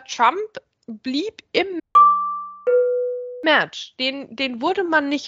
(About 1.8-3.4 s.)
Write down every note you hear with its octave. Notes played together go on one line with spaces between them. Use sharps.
D6
B4